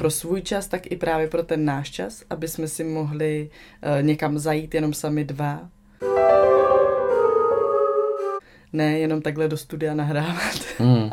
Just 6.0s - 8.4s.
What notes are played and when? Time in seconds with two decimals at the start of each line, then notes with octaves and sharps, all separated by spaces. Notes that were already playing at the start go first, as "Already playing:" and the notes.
6.02 G4 B4
6.16 E5
6.29 D5
6.43 C5
6.57 C#5
6.70 C5
6.83 C5
6.97 B4
7.10 G#4 A#4
7.24 A4
7.37 A#4
7.51 C#5
8.18 G4